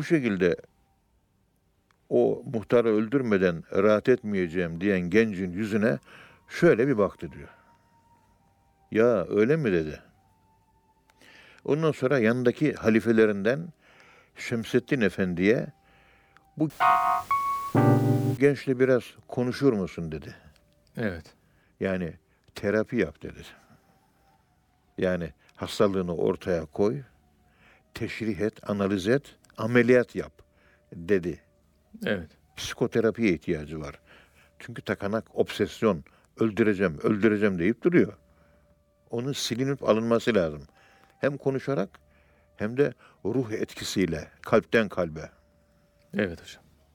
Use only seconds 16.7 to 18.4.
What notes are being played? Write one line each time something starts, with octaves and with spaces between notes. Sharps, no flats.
F5 F#5 A#5 C6 C#6 D#6
C#6
A#2 C#3 B3 D4 G4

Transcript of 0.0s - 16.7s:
şekilde o muhtarı öldürmeden rahat etmeyeceğim diyen gencin yüzüne şöyle bir baktı diyor. Ya öyle mi dedi. Ondan sonra yanındaki halifelerinden Şemsettin Efendi'ye bu